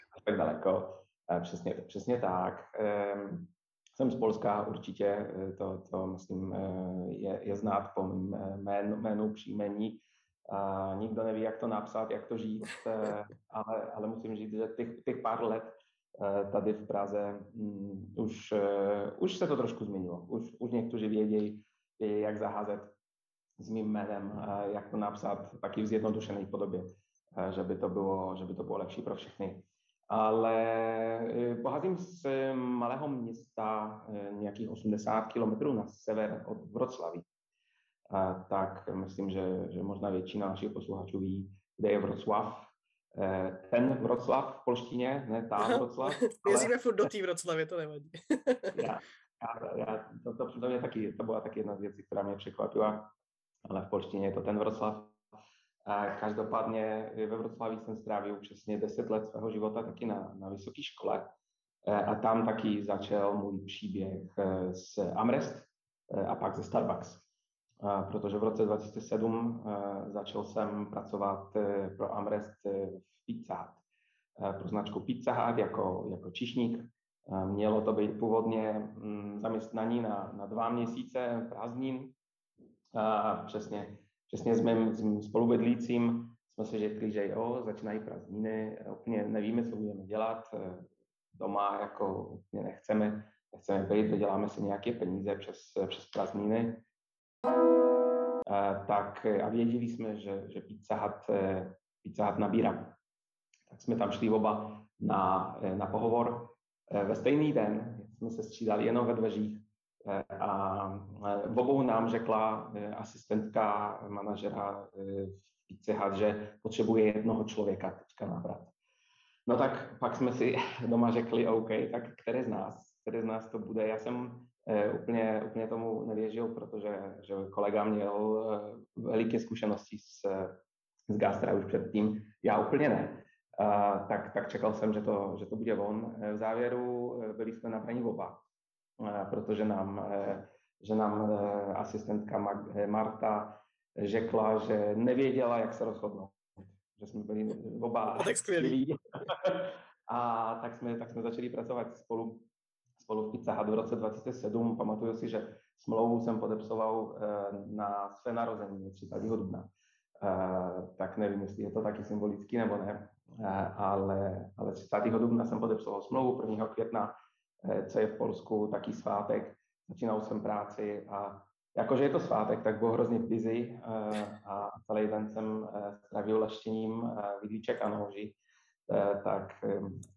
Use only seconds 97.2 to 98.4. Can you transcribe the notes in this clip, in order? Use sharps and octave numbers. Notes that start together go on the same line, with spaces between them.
B3 C4 D#4 E4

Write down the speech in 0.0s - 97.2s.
Tak daleko, eh, přesně, přesně tak. Ehm, jsem z Polska, určitě to, to myslím, je, je znát po mém jménu, jménu příjmení. A nikdo neví, jak to napsat, jak to říct, ale, ale musím říct, že těch, těch pár let Eh, tady v Praze um, už, uh, už se to trošku změnilo. Už, už někteří vědějí, jak zaházet s mým jménem, jak to napsat taky v zjednodušené podobě, že, by to bylo, že by to bylo lepší pro všechny. Ale pocházím z malého města, nějakých 80 kilometrů na sever od Vroclaví. Tak myslím, že, že možná většina našich posluchačů ví, kde je Vroclav, Eh, ten Vroclav v polštině, ne ta Vroclav. Jezdíme furt do té Vroclavy, to nevadí. já, já, já, to, to, to, mě taky, to byla taky jedna z věcí, která mě překvapila, ale v polštině je to ten Vroclav. A každopádně ve Vroclaví jsem strávil přesně 10 let svého života taky na, na vysoké škole eh, a tam taky začal můj příběh eh, Amrest a pak ze Starbucks protože v roce 2007 eh, začal jsem pracovat eh, pro Amrest eh, v Pizza Hut, pro značku Pizza Hut jako, jako čišník. Mělo to být původně mm, zaměstnaní na, na dva měsíce prázdnin. Přesně, přesně s mým, s mým spolubydlícím jsme si řekli, že jo, začínají prázdniny, úplně nevíme, co budeme dělat. Doma jako nechceme, nechceme být, děláme si nějaké peníze přes, přes prázdniny